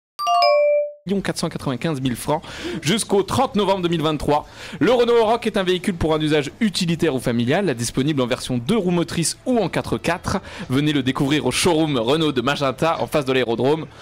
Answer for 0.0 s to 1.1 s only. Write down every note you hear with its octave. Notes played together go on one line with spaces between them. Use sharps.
D6
F5
C#6
D5